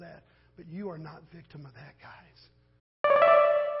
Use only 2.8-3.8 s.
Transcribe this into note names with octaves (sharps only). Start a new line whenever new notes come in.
D5
C#5
D5
E5
D5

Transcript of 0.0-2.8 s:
that. But you are not victim of that, guys.